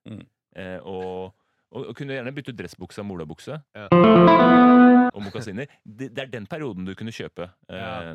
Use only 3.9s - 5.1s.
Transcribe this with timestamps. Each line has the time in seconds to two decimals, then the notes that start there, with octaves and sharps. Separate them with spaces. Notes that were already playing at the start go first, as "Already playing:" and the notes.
3.92 F3
4.04 A3
4.16 F3
4.27 E4
4.39 B3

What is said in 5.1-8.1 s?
og mokasiner. Det, det er den perioden du kunne kjøpe eh, Ja.